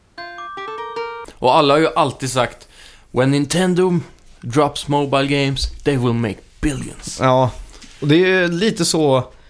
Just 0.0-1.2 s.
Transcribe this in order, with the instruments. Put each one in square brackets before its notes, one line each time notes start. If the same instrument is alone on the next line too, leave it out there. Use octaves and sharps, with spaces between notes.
[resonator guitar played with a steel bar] F4 [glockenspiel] G6
[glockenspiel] D6
[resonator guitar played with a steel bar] G4 [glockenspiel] D6
[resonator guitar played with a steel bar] A4
[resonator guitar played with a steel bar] A#4 [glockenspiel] G7
[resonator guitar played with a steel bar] A#4 [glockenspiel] F6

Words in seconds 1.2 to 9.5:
Och alla har ju alltid sagt When Nintendo drops mobile games, they will make billions. Ja, och det är lite så